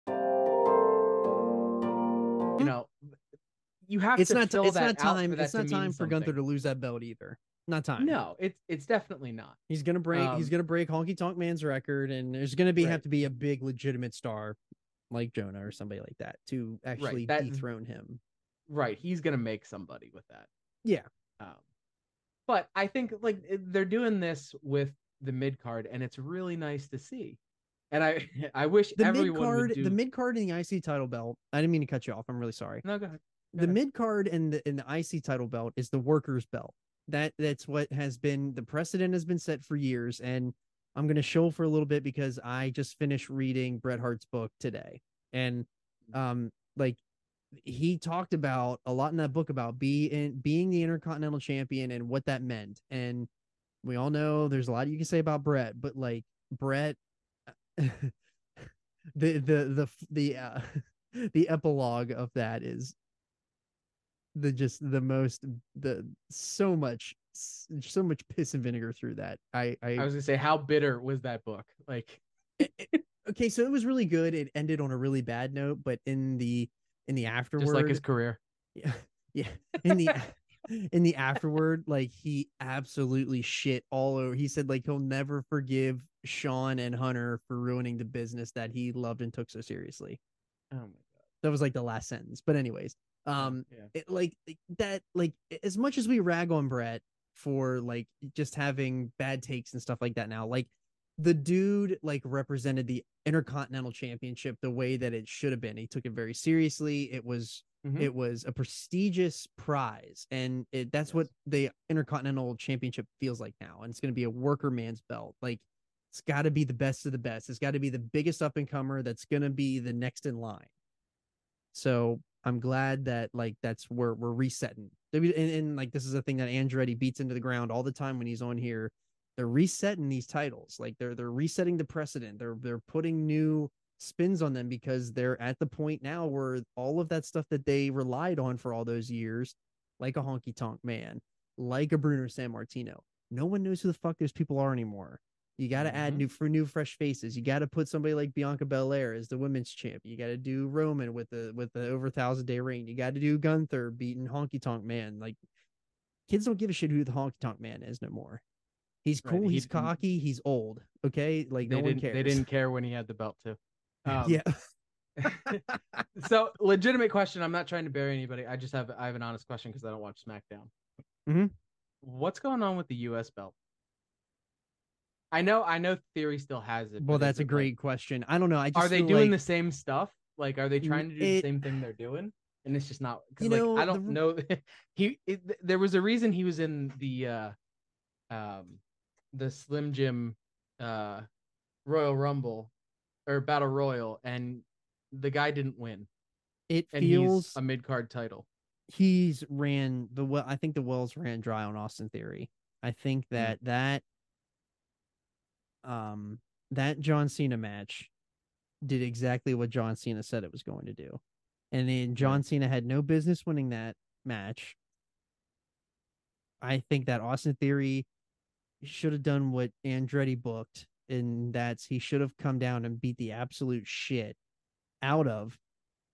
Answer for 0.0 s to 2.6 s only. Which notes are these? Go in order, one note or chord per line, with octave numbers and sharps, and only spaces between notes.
C3 G3 D5 F5
A#4 D5
C3 G3 A4 C5
A#2 G3
A#2 G3 A#4 D5
A#2 F3